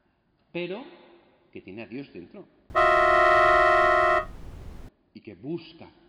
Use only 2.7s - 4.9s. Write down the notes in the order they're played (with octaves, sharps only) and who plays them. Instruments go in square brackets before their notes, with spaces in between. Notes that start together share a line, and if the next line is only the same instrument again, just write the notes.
[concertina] F4 F#4 D#5 E5